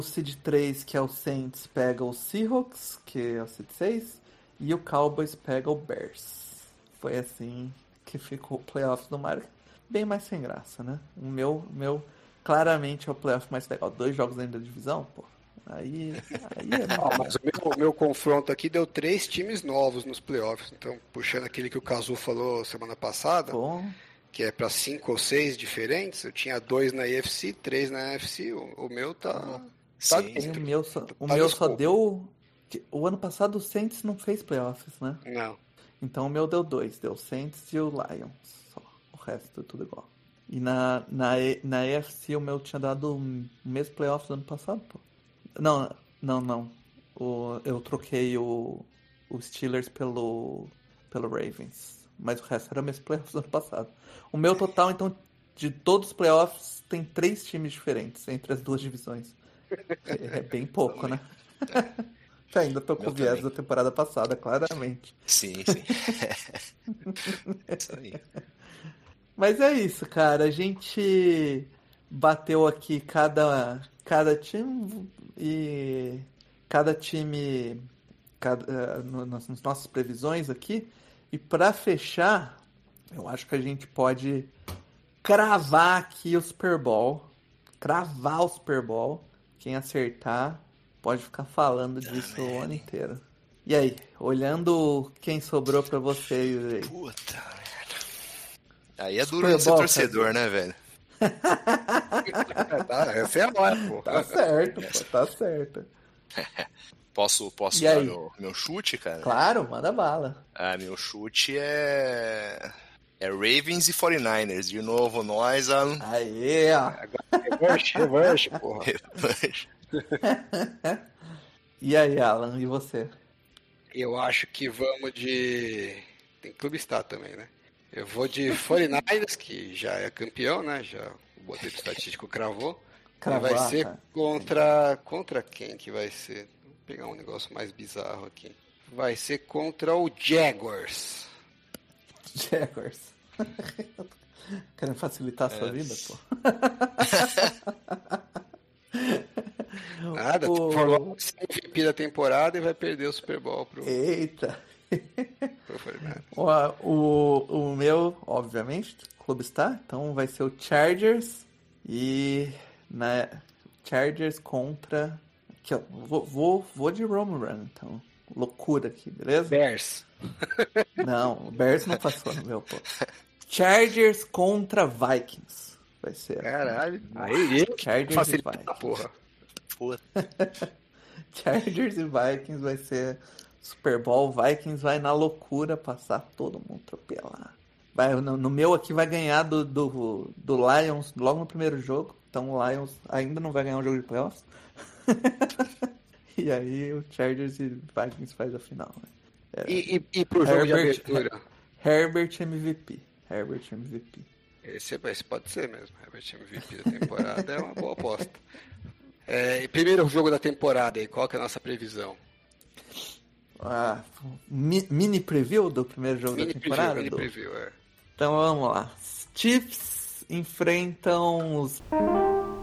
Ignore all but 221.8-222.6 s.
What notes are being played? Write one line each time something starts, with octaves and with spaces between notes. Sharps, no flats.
D#4
G#3
F4
G4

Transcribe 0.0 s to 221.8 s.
Seed 3, que é o Saints, pega o Seahawks, que é o Seed 6. E o Cowboys pega o Bears. Foi assim que ficou o playoffs do Mario. Bem mais sem graça, né? O meu, meu claramente é o playoff mais legal. Dois jogos dentro da divisão, pô. Aí, aí é Ó, mas o meu, o meu confronto aqui deu três times novos nos playoffs. Então, puxando aquele que o Cazu falou semana passada, bom. Que é para cinco ou seis diferentes, eu tinha dois na IFC, três na NFC. O, o meu tá. tá Sim. E o dentro. meu só, o Tá meu só deu. O ano passado o Saints não fez playoffs, né? Não. Então o meu deu dois, deu o Saints e o Lions. Só. O resto é tudo igual. E na, na, na EFC o meu tinha dado o mesmo playoffs do ano passado, pô. Não, não, não. O, eu troquei o, o Steelers pelo, pelo Ravens. Mas o resto era o mesmo playoffs do ano passado. O meu total, então, de todos os playoffs, tem três times diferentes entre as duas divisões. É, é bem pouco, né? Ainda tô com o viés da temporada passada, claramente. Sim, sim. Isso aí. Mas é isso, cara. A gente bateu aqui cada, cada time e cada time cada, nas nas nossas previsões aqui. E pra fechar, eu acho que a gente pode cravar aqui o Super Bowl. Cravar o Super Bowl. Quem acertar pode ficar falando disso o ano inteiro. E aí, olhando quem sobrou pra vocês aí. Puta merda. Aí é duro Super de ser Bowl, torcedor, né, velho? Tá, essa é a hora, pô. Tá certo, pô, tá certo. Posso, posso E dar aí? meu, meu chute, cara? Claro, manda bala. Ah, meu chute é. É Ravens e 49ers. De novo, nós, Alan. Aê, ó. Revanche, revanche, porra. E aí, Alan, e você? Eu acho que vamos de. Tem Clube Star também, né? Eu vou de 49ers, que já é campeão, né? Já o botei do estatístico cravou. E Cravar, vai ser contra. Contra quem que vai ser? Vou pegar um negócio mais bizarro aqui. Vai ser contra o Jaguars. Jaguars. Querendo facilitar a É. sua vida, pô. Nada, O- formou MVP da temporada e vai perder o Super Bowl pro, Eita. pro 49ers. O, o, o meu, obviamente, clube está, então vai ser o Chargers e na Chargers contra. Aqui, ó, vou, vou, vou de Rome Run, então. Loucura aqui, beleza? Bears. Não, o Bears não passou no meu, pô. Chargers contra Vikings. Vai ser. Caralho. Aí, Chargers facilita e Vikings. porra. Chargers e Vikings vai ser Super Bowl. Vikings vai na loucura passar todo mundo atropelar. Vai, no, no meu aqui vai ganhar do, do, do Lions logo no primeiro jogo. Então o Lions ainda não vai ganhar um jogo de playoffs. e aí o Chargers e Vikings faz a final. né? E, e, e pro jogo de Herbert- abertura? Herbert MVP. Herbert MVP. Esse, esse pode ser mesmo. Herbert MVP da temporada é uma boa aposta. É, e primeiro jogo da temporada aí, qual que é a nossa previsão? Ah, mi- mini preview do primeiro jogo Mini da preview, temporada? mini do- preview, é. Então vamos lá. Chiefs enfrentam os